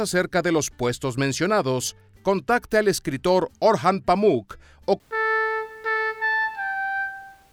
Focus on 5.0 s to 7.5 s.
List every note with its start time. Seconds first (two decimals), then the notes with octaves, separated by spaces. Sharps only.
5.12 A4
5.85 A4
6.21 A5
6.57 G5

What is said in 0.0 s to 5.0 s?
acerca de los puestos mencionados, contacte al escritor Orhan Pamuk o